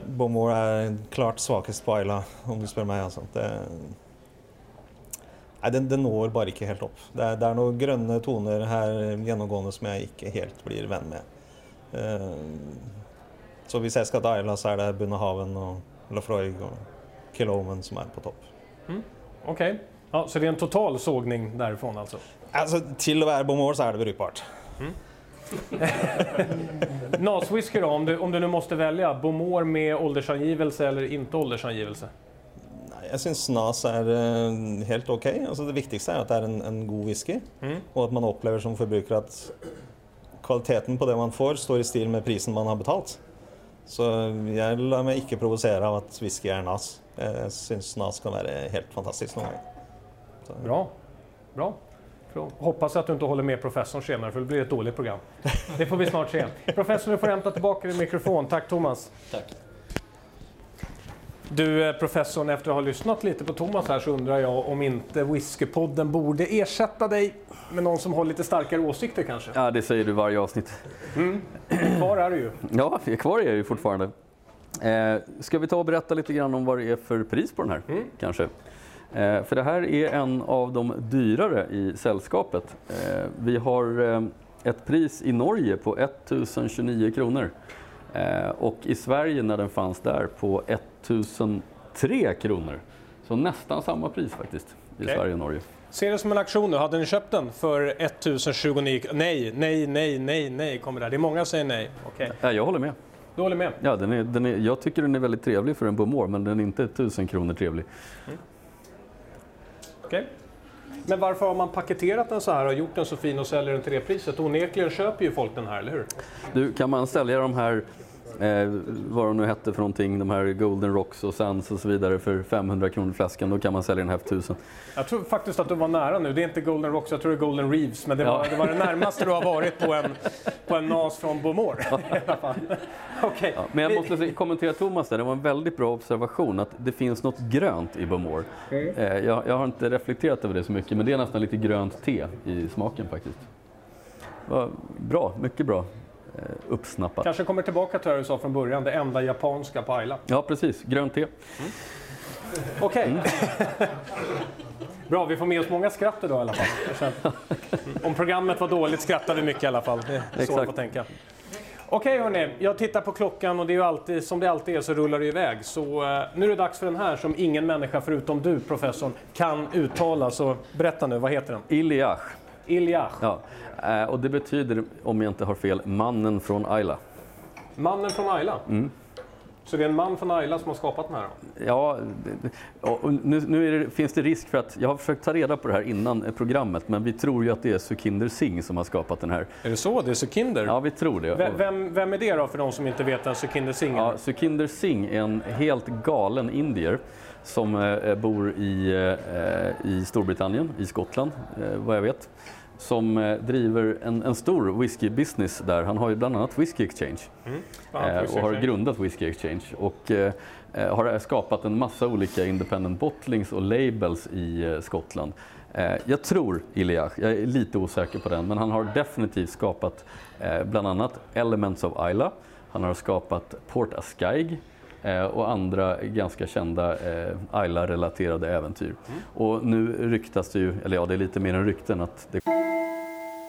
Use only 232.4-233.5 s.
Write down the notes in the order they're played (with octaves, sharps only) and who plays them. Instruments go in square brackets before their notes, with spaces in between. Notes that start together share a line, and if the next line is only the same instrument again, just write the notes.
[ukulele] E4 [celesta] A5 C7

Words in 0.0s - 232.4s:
Bomor er klart svakest på Ayla, om du spør meg. Altså. Det, nei, den, den når bare ikke helt opp. Det er, det er noen grønne toner her gjennomgående som jeg ikke helt blir venn med. Eh, så hvis jeg skal til Ayla, så er det Bunnehaven og Lafroig og Killoman som er på topp. Okej. Ja, så det är en total sågning därifrån alltså? Altså, til å være Bomor så er det brukbart. NAS-whisky då, om du, om du nu måste välja. Bomor med åldersangivelse eller inte åldersangivelse? Jeg syns Nas er eh, helt ok. Altså, det viktigste er at det er en, en god whisky, og at man opplever som forbruker at kvaliteten på det man får, står i stil med prisen man har betalt. Så jeg lar meg ikke provosere av at whisky er Nas. Jeg syns Nas kan være helt fantastisk noen ganger. Bra. Bra. För Hoppas att du inte håller med professorn senare för det blir ett dåligt program. Det får vi snart se. Professorn, du får hämta tillbaka din mikrofon. Tack Thomas. Tack. Du eh, professorn, efter att ha lyssnat lite på Thomas här så undrar jag om inte Whiskypodden borde ersätta dig med någon som har lite starkare åsikter kanske? Ja, det säger du varje avsnitt. Kvar är du ju. Ja, kvar är jag ju fortfarande. Eh, ska vi ta och berätta lite grann om vad det är för pris på den här, kanske? Eh, för det här är en av de dyrare i sällskapet. Eh, vi har eh, ett pris i Norge på 1029 kronor. Eh, och i Sverige när den fanns där på 1003 kronor. Så nästan samma pris faktiskt. i Sverige och Norge. Ser det som en aktion nu. Hade ni köpt den för 1029? Nej, nej, nej, nej, nej kommer där. Det är många som säger nej. Ja, jag håller med. Du håller med? Ja, den är, den är, jag tycker den är väldigt trevlig för en Bowmore, men den är inte 1000 kronor trevlig. Okay. Men varför har man paketerat den så här och gjort den så fin och säljer den till det priset? Onekligen köper ju folk den här, eller hur? Du, kan man sälja de här, eh, vad de nu hette för någonting, de här Golden Rocks och Sands och så vidare för 500 kronor flaskan, då kan man sälja den här för 1000. Jag tror faktiskt att du var nära nu. Det är inte Golden Rocks, jag tror det är Golden Reeves. Men det var, Ja. det, var det närmaste du har varit på en, på en NAS från alla fall. Okej. Ja, men jag måste kommentera Thomas där, det var en väldigt bra observation att det finns något grönt i Bowmore. Eh, jag, jag har inte reflekterat över det så mycket, men det är nästan lite grönt te i smaken faktiskt. Bra, mycket bra uppsnappat. Kanske kommer tillbaka till det du sa från början, det enda japanska på Ayla. Ja, precis. Grönt te. Okej. Mm. Bra, vi får med oss många skratt idag i alla fall. Mm. Om programmet var dåligt skrattar vi mycket i alla fall. Det är så Exakt. man får tänka. Okej hörni, jag tittar på klockan och det är ju alltid, som det alltid är så rullar det iväg. Så eh, nu är det dags för den här som ingen människa förutom du professorn kan uttala. Så berätta nu, vad heter den? Iliach. Ilyach. Ja. Eh, och det betyder, om jag inte har fel, mannen från Ayla. Mannen från Ayla. Mm. Så det är en man från Ayla som har skapat den här då? Ja, nu, nu det, finns det risk för att, jag har försökt ta reda på det här innan eh, programmet, men vi tror ju att det är Sukinder Singh som har skapat den här. Är det så? Det är Sukinder? Ja, vi tror det. V- Vem, vem är det då för de som inte vet vem Sukinder Singh är? Ja, Sukinder Singh är en helt galen indier som eh, bor i, eh, i Storbritannien, i Skottland, eh, vad jag vet. Som eh, driver en, en stor whisky-business där. Han har ju bland annat Whisky Exchange. Ja, eh, Whisky och har grundat Whisky Exchange. Och eh, eh, har skapat en massa olika independent bottlings och labels i eh, Skottland. Eh, jag tror Iliach, jag är lite osäker på den, men han har definitivt skapat bland annat Elements of Isla. Han har skapat Port Ascaig eh, och andra ganska kända eh, Isla-relaterade äventyr. Och nu ryktas det ju, eller ja det är lite mer än rykten, att det